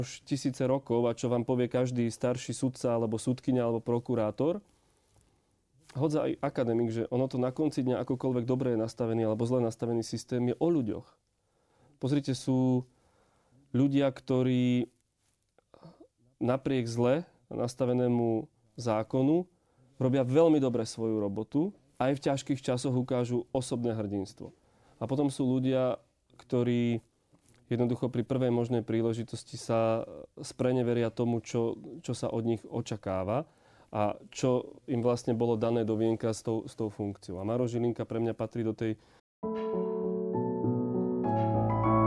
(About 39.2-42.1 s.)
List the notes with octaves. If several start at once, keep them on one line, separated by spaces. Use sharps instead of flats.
A3 B5
F#3
F#3
B2 A5
B2
F#3
A2 G#5
A1
B5
A2 C#6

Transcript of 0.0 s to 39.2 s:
už tisíce rokov a čo vám povie každý starší sudca alebo sudkynia alebo prokurátor, hodza aj akademik, že ono to na konci dňa akokoľvek dobre je nastavený alebo zle nastavený systém je o ľuďoch. Pozrite, sú ľudia, ktorí napriek zle nastavenému zákonu robia veľmi dobre svoju robotu aj v ťažkých časoch ukážu osobné hrdinstvo. A potom sú ľudia, ktorí jednoducho pri prvej možnej príležitosti sa spreneveria tomu, čo, čo sa od nich očakáva a čo im vlastne bolo dané do vienka s tou, s tou funkciou. A Maro Žilinka pre mňa patrí do tej